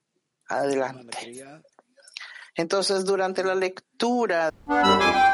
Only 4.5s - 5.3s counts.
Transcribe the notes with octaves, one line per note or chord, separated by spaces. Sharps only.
B3 D4
F#2 G3 B5 E6
F2 G#5 C6 D6
G5